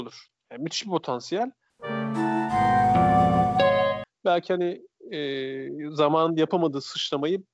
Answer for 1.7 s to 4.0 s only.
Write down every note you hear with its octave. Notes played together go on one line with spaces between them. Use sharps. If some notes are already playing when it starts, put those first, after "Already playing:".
C#3 A3 G4 A#4 D5
E4 F#5 A5 A#5
G#1 B2 F#5 G5 A#5 C6
F2 D5
C#5 D#5 C6